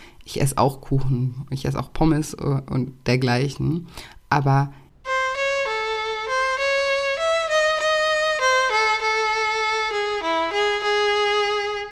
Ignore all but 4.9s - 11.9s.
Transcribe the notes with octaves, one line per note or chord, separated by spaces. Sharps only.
C5
C#5
A4
C5
C#5
E5
D#5
D#5
C5
A4
A4
G#4
E4
G#4
G#4